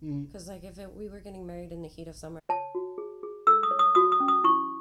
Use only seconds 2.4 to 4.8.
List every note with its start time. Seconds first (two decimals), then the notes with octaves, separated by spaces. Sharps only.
2.49 C#5 A5
2.75 F#4
2.98 G#4
3.23 G#4
3.47 A4 E6
3.63 D#6
3.71 C#5
3.79 D#6
3.95 F#4 D#6
4.12 D#6
4.20 C#4
4.28 D#6
4.44 E4 C#6